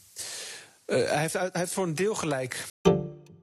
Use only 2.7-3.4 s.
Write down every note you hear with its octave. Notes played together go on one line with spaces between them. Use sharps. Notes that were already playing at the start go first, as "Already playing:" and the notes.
D3 F3 G4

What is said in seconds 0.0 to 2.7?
Uh, hij, heeft, heeft, voor een deel gelijk.